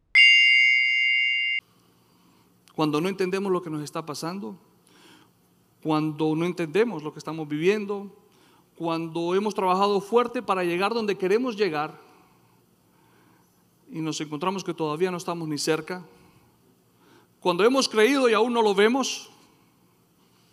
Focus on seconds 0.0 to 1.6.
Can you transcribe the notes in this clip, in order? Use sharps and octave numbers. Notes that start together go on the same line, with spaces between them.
C7 C#7 F7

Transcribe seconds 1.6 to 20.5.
Cuando no entendemos lo que nos está pasando, cuando no entendemos lo que estamos viviendo, cuando hemos trabajado fuerte para llegar donde queremos llegar y nos encontramos que todavía no estamos ni cerca, cuando hemos creído y aún no lo vemos,